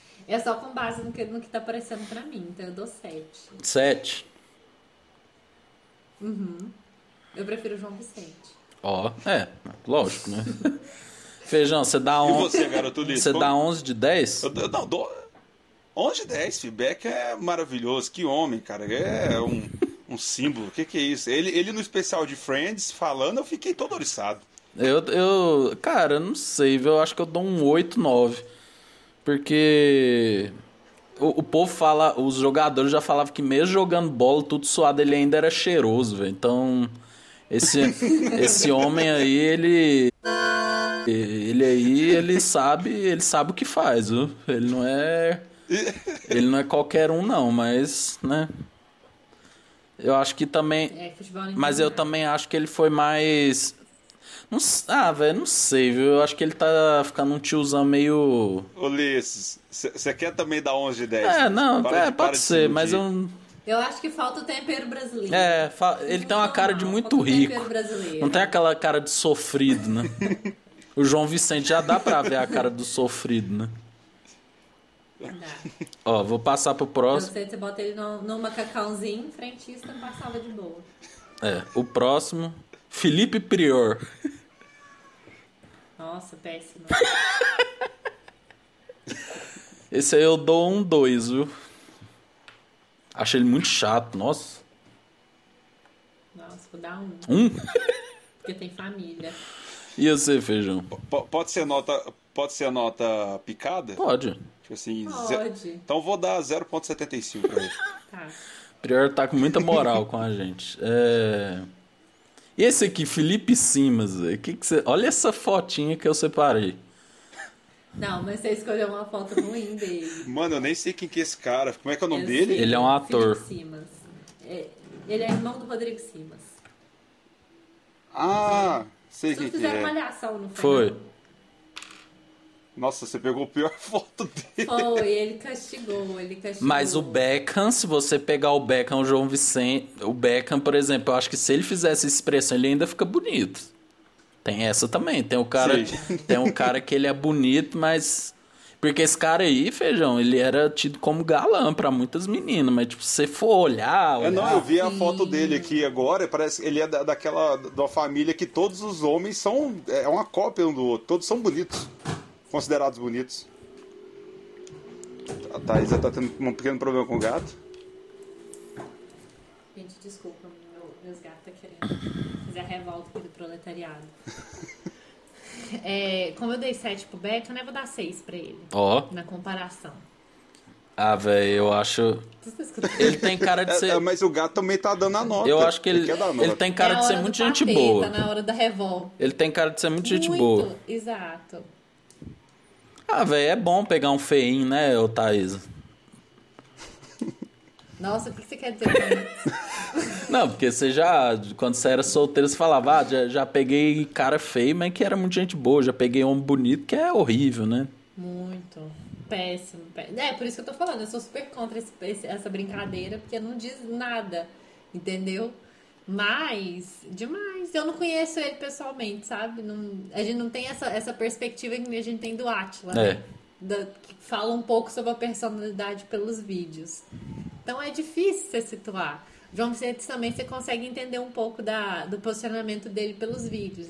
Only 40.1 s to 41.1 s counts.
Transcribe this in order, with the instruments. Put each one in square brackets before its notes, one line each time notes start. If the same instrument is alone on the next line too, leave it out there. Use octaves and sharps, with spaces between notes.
[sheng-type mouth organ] A3 F4 B4 F#6 G6